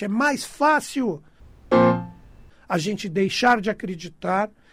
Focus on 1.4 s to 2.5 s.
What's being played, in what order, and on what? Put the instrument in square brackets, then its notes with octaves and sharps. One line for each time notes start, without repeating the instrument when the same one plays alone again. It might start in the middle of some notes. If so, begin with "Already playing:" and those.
[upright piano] A#2 F3 C4